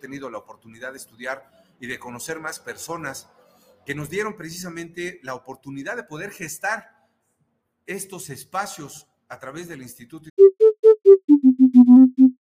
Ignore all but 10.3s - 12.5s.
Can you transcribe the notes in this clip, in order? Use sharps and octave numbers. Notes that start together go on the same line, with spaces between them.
G4
A4
A4
G4
D4
C4
C4
B3
B3
C4
C4